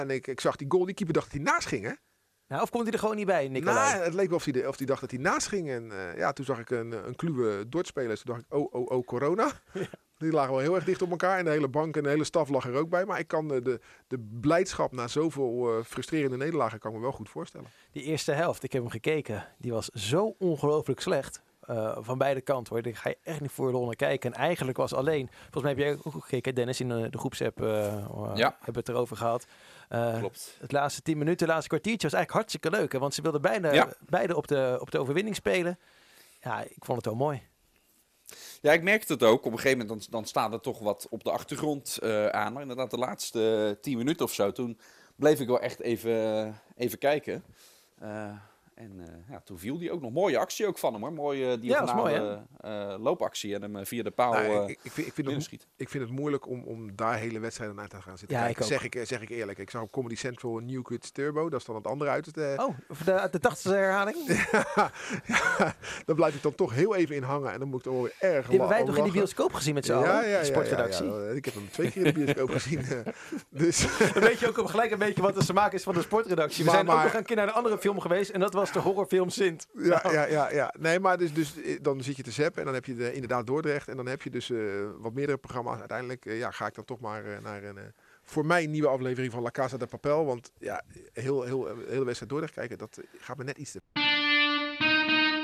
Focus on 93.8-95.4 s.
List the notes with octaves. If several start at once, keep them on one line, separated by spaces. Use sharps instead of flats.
D4
D#4
D#4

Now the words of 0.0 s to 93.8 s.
En ik, ik zag die goal, die keeper dacht dat hij naast ging hè? Nou, of komt hij er gewoon niet bij, Nicolai? Nou, het leek wel of hij, of hij dacht dat hij naast ging. En eh, ja, toen zag ik een, een kluwe Dort-speler. Toen dacht ik, oh, oh, oh, corona. Die lagen wel heel erg dicht op elkaar. En de hele bank en de hele staf lag er ook bij. Maar ik kan de, de, de blijdschap na zoveel eh, frustrerende nederlagen kan ik me wel goed voorstellen. Die eerste helft, ik heb hem gekeken, die was zo ongelooflijk slecht. Eh, van beide kanten hoor. Daar ga je echt niet voor naar kijken. En eigenlijk was alleen, volgens mij heb jij ook gekeken, Dennis, in eh, de groepsapp eh, eh, Ja. hebben we het erover gehad. Eh, Klopt. Het laatste tien minuten, het laatste kwartiertje was eigenlijk hartstikke leuk. Hè? Want ze wilden beide, Ja. beide op, de, op de overwinning spelen. Ja, ik vond het wel mooi. Ja, ik merkte het ook. Op een gegeven moment dan, dan staat er toch wat op de achtergrond eh, aan. Maar inderdaad, de laatste tien minuten of zo, toen bleef ik wel echt even, even kijken. Eh, en eh, ja, toen viel die ook nog. Mooie actie ook van hem hoor. Mooie Ja, dat is mooi, diagonale eh, loopactie. En hem eh, via de paal Nou, eh, ik, ik, vind, ik, vind het, ik vind het moeilijk om, om daar hele wedstrijden naar te gaan zitten Ja, kijken. ik ook. Zeg, ik, eh, zeg ik eerlijk. Ik zag op Comedy Central een New Kids Turbo. Dat is dan het andere uit. Het, eh, Oh, de, de 80ste herhaling. Die ja, daar blijf ik dan toch heel even in hangen. En dan moet ik er wel weer erg hebben wij toch in die lachen. bioscoop gezien met z'n allen? de sportredactie. Ja, ja. Ik heb hem twee keer in de bioscoop gezien. eh. Dus Dan weet je ook gelijk een beetje wat de smaak is van de sportredactie. We Maar- zijn ook nog een keer naar een andere film geweest. En dat was de horrorfilm Sint. ja, ja, ja, ja. Nee, maar dus, dus eh, dan zit je te zappen en dan heb je de, inderdaad Dordrecht. En dan heb je dus eh, wat meerdere programma's. Uiteindelijk eh, ja, ga ik dan toch maar naar een... voor mij een nieuwe aflevering van La Casa de Papel. Want ja, heel, heel, heel, hele wedstrijd Dordrecht kijken, dat gaat me net iets te